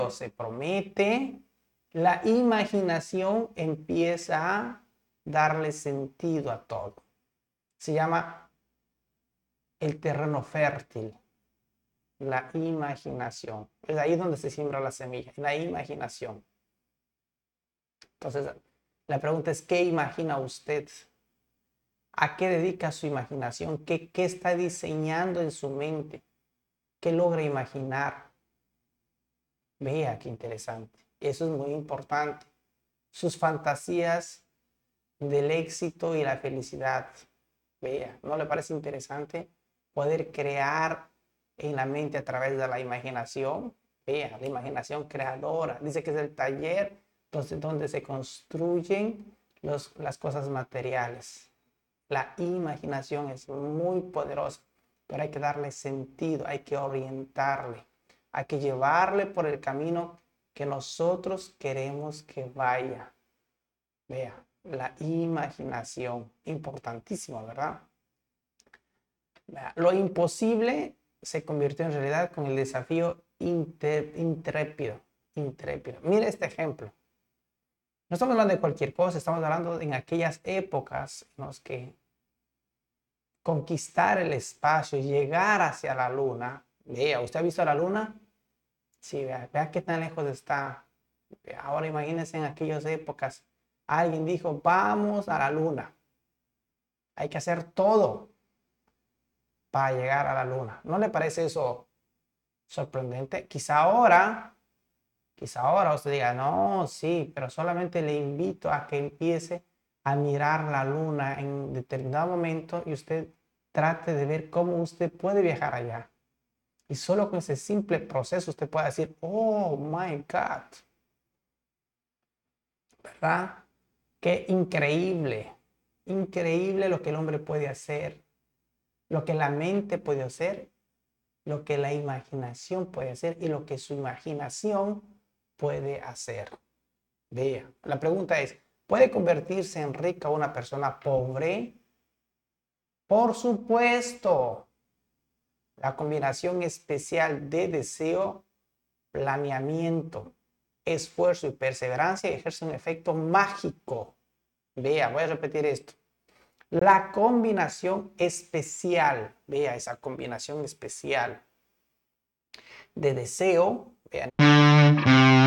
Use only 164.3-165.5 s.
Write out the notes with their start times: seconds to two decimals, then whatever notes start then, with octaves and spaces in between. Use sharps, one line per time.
164.40 D3
165.06 C3